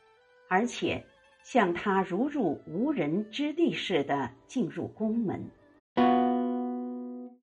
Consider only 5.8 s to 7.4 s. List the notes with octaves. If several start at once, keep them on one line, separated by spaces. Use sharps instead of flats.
B3 F4 F#4